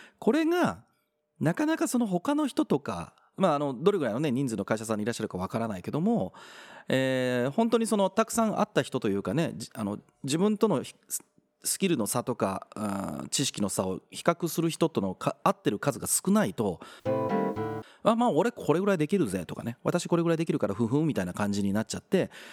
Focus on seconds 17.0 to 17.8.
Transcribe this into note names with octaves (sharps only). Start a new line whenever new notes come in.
A2 C3 B4 C5
D#3 G3 A3 A#3 C4 D4
D#2 A2 D3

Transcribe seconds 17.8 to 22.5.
あ、まあ俺これぐらいできるぜとかね、私これぐらいできるからふふんみたいな感じになっちゃって、